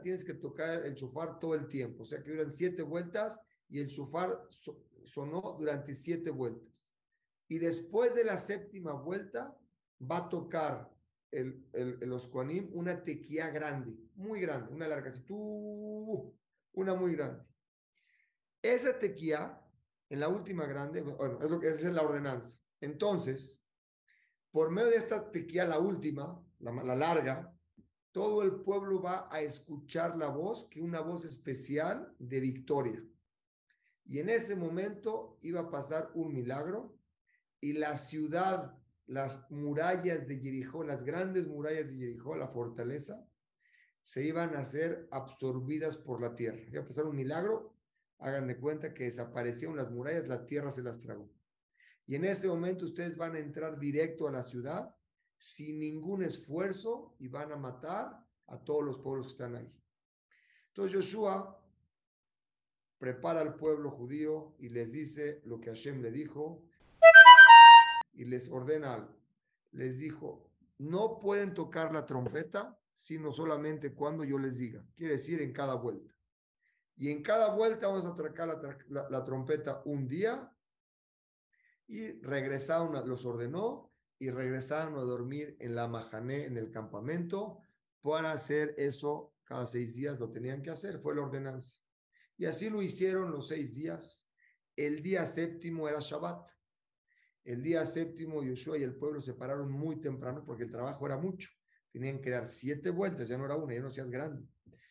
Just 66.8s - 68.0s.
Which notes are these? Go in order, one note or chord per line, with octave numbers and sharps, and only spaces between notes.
E5
G6
B5
G6
A#5